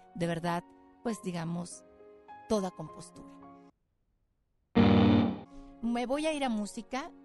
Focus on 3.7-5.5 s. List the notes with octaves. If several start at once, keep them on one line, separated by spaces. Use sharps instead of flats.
D#1 G2 A#3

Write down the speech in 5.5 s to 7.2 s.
Me voy a ir a música.